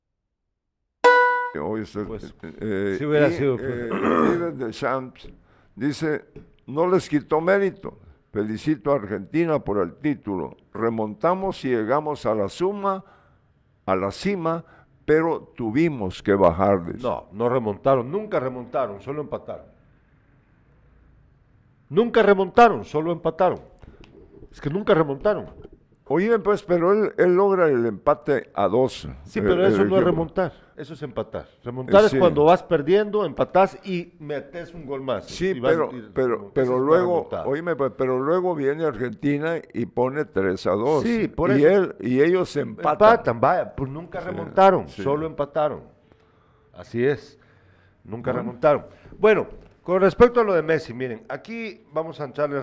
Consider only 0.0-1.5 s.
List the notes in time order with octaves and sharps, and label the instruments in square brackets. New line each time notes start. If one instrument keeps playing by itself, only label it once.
[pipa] B4